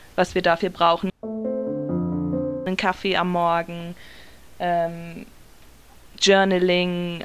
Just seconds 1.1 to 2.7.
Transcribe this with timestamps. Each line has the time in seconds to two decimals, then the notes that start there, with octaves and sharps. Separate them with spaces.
1.23 A3
1.45 C4
1.67 D3
1.89 F2
2.12 D3
2.33 C4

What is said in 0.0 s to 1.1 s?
was wir dafür brauchen.